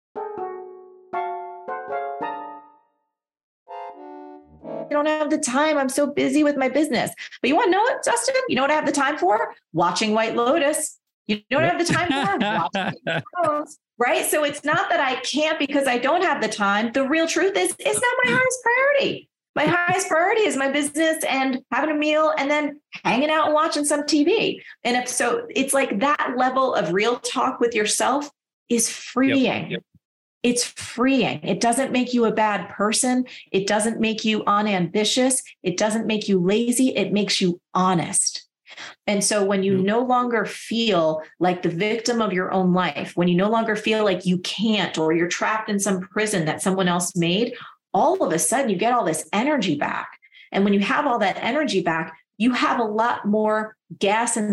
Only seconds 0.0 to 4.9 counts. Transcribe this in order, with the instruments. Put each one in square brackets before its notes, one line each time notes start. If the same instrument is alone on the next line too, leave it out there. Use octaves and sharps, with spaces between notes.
[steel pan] G#4 A4 D#5 G5
F#4
F#4 F5 A5 C#6
A4 C5 F#5
G#4 C#5 F5
D4 A#4 A5 A#5 D#6
[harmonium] G#4 B4 C5 F5 A5 A#5
D4 F#4
D#2
E3 A3 A#3 C#4 D#4 E4